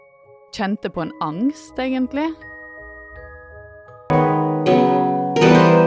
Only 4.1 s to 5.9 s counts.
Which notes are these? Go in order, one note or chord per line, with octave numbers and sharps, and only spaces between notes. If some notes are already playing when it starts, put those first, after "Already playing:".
Already playing: D#3 G#3 B3 B4 C#5
C#3 F#3 B3
A#4
E3 G3 B3 A4 B4
A#4 C5